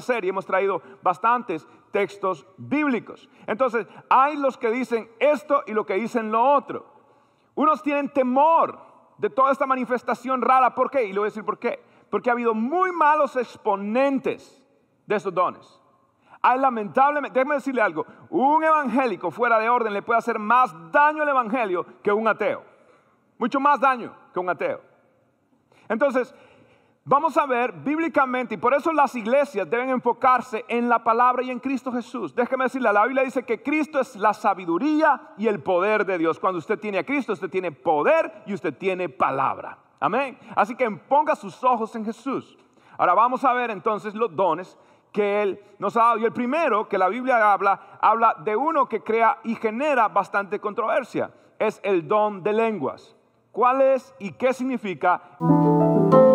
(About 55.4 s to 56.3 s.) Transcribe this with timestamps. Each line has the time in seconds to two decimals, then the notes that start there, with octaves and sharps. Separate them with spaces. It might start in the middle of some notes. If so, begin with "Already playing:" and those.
Already playing: E3 B3
55.49 D4
55.64 A4
55.80 E5
55.95 G3
56.11 A3 C4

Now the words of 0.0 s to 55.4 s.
serie hemos traído bastantes textos bíblicos. Entonces, hay los que dicen esto y lo que dicen lo otro. Unos tienen temor de toda esta manifestación rara. ¿Por qué? Y le voy a decir por qué. Porque ha habido muy malos exponentes de estos dones. Hay lamentablemente, déjeme decirle algo, un evangélico fuera de orden le puede hacer más daño al evangelio que un ateo. Mucho más daño que un ateo. Entonces, Vamos a ver bíblicamente, y por eso las iglesias deben enfocarse en la palabra y en Cristo Jesús. Déjeme decirle, la Biblia dice que Cristo es la sabiduría y el poder de Dios. Cuando usted tiene a Cristo, usted tiene poder y usted tiene palabra. Amén. Así que ponga sus ojos en Jesús. Ahora vamos a ver entonces los dones que Él nos ha dado. Y el primero que la Biblia habla, habla de uno que crea y genera bastante controversia. Es el don de lenguas. ¿Cuál es y qué significa